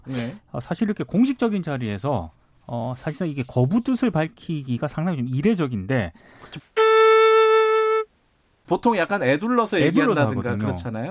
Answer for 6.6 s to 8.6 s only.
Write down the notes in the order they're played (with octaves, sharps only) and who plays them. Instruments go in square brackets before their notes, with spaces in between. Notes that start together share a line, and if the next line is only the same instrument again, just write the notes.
[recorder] A4